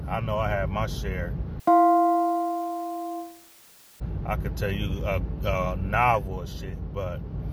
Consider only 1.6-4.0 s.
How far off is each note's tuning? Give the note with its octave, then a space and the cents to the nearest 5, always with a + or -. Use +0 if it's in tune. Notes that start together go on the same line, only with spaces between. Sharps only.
E4 +20 F5 +0 C6 +0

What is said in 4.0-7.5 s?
I could tell you a, a novel of shit, but